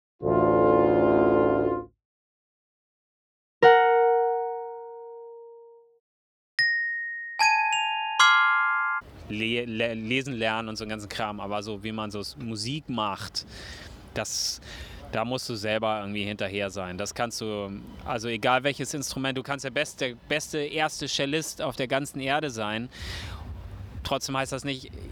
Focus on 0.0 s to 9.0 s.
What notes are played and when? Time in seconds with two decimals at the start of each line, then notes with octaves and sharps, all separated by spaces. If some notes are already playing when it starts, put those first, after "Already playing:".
0.22 A1 D2 F4
3.62 A#4 F#5
6.59 A#6
7.39 G#5 A5 G#6 D#7
7.73 F7
8.20 C6 D6 F6 G#6 C7